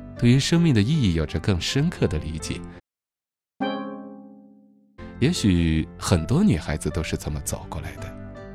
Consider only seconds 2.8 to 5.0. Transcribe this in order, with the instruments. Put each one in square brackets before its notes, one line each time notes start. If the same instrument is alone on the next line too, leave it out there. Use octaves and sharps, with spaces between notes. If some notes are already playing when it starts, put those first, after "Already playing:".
[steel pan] G#3 C4 C#4 G5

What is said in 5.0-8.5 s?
也许很多女孩子都是这么走过来的。